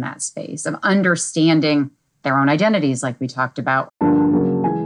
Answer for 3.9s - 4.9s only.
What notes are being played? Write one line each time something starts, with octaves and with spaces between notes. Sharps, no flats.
G2 D3 F3 A#3 A5
C#3 F#3 A#3
E3 G#3 G#5